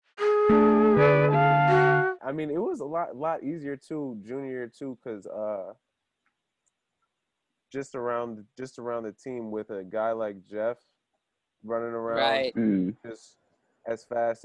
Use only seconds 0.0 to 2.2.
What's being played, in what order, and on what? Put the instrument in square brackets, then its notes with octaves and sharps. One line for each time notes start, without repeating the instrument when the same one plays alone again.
[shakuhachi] G#4
[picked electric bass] A3 [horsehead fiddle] D4
[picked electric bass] D3 [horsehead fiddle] B4 D5
[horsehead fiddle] F5 A5
[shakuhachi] F#4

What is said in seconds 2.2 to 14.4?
I mean, it was a lot lot easier too, junior too, because uh, just around just around the team with a guy like Jeff running around, right Mm. just as fast